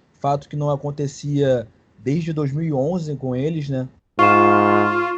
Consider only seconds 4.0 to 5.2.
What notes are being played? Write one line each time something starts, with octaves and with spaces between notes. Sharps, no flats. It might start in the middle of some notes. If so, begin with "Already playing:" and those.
G#2 F4 C#6 E7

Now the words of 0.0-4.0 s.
fato que não acontecia desde 2011 com eles, né?